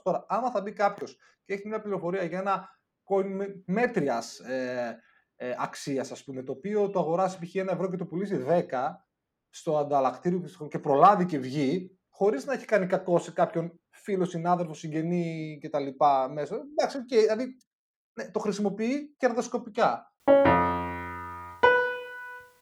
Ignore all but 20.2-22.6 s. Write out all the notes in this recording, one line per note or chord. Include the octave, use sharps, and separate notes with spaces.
C#4
F2
B4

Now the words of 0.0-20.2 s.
Τώρα, άμα θα μπει κάποιος και έχει μια πληροφορία για ένα coin μέτριας ε, ε, αξίας, ας πούμε, το οποίο το αγοράσει π.χ. ένα ευρώ και το πουλήσει 10 στο ανταλλακτήριο και προλάβει και βγει, χωρίς να έχει κάνει κακό σε κάποιον φίλο, συνάδελφο, συγγενή κτλ. μέσα. Εντάξει, okay, δηλαδή ναι, το χρησιμοποιεί κερδοσκοπικά.